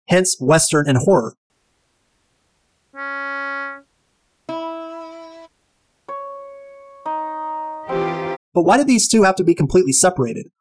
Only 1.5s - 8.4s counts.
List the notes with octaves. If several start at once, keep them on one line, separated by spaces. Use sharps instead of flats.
C#4
E4
C#5
D#4
E3 C4 F4 G4